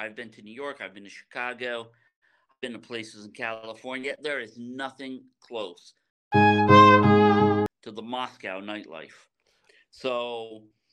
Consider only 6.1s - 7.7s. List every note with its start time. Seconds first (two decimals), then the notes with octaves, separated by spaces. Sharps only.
6.34 G#2 G#5
6.69 G#2 C5
7.04 G#2 G#4
7.40 G#2